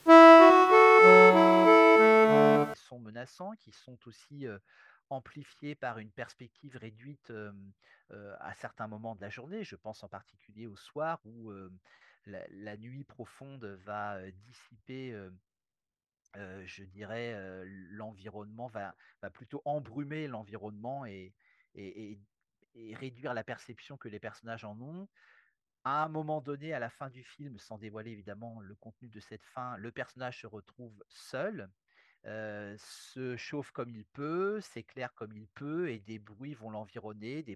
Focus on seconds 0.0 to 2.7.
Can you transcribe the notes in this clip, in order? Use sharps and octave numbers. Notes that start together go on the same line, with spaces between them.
E4
F#4
A4
F#3
E4
A4
A3
D3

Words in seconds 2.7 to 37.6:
sons menaçants, qui sont aussi euh, amplifiés par une perspective réduite à certains moments de la journée. Je pense en particulier au soir où la, nuit profonde va dissiper. je dirais, l'environnement va, plutôt embrumer l'environnement et réduire la perception que les personnages en ont. À un moment donné, à la fin du film, sans dévoiler évidemment le contenu de cette fin, le personnage se retrouve seul se chauffe comme il peut, s'éclaire comme il peut, et des bruits vont l'environner, des